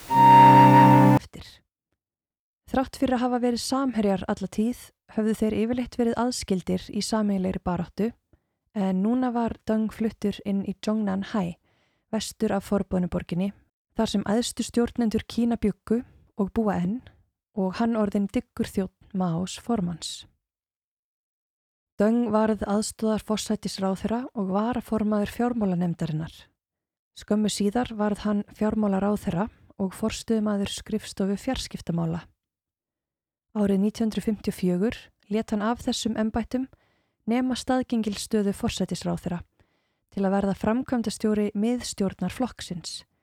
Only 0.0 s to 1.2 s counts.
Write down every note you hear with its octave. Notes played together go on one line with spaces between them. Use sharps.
C3 G3 D4 A#5